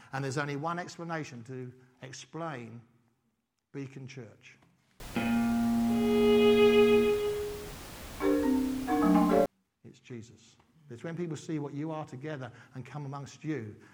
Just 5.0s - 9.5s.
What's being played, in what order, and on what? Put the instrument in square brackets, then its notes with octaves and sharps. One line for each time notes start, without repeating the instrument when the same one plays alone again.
[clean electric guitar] A#2
[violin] G#4
[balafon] D4 G4 A#4 C5
C4
D4 D#4 A#4 F#5
F#3 A3 A#3 D4 D#4
D#5 G5 G#5 C6
G4 A4 C#5 D5 F5